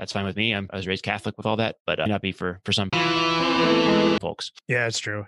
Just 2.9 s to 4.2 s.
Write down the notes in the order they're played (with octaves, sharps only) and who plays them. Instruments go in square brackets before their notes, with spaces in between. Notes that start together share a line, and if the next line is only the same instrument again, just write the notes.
[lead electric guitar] E3 [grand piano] F4
[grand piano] E4
C4
B3
A3
G#3